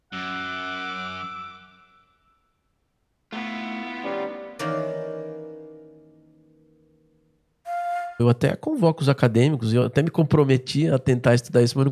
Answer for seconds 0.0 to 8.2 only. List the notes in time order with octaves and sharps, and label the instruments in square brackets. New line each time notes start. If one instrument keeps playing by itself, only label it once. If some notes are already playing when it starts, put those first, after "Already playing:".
[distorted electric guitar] F#2 [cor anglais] F#5 [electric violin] D6 [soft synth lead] E6
[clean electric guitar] A3 [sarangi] B3 [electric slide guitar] E4 F4
[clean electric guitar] D#3 C#4 [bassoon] G3
[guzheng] D#3 E3 A#3 C#4 D5
[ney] F5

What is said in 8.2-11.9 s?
Eu até convoco os acadêmicos, eu até me comprometi a tentar estudar isso, mas não